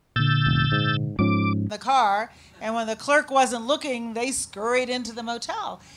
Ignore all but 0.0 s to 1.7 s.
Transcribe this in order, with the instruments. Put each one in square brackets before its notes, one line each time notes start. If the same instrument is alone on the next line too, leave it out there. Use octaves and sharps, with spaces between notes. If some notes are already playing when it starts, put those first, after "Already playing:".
[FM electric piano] A#2 D3 [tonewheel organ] E6 G6 A6
[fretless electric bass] F1
G#2
[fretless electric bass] G#2 F3 C#4 [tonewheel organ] D6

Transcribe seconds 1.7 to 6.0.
the car. And when the clerk wasn't looking, they scurried into the motel.